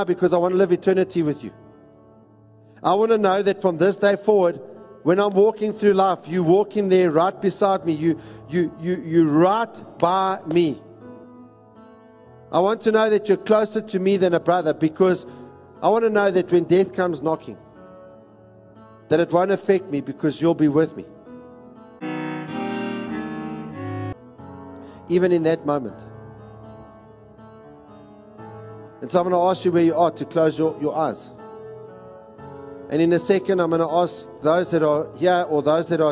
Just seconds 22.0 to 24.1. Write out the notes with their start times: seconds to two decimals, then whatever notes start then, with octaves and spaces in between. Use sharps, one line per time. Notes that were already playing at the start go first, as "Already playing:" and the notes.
Already playing: D#3 F#3 B3 D#4
22.47 A#2 G3 C4 D#4 G4
23.09 D#2 D#3 F#3 A3
23.71 G#2 D#3 G#3 C#4 F#4